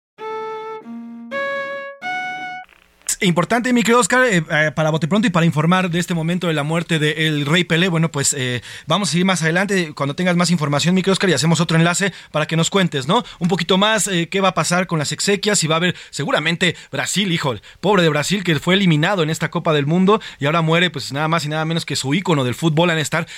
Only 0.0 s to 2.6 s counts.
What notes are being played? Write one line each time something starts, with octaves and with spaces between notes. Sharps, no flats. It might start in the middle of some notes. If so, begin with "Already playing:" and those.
A4
A#3
C#5
F#5